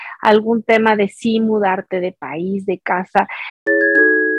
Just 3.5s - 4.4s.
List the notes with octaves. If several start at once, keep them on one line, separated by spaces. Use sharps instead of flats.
E4 G#4 C#5 A6
G#6
D#4 F#4 A4 G#6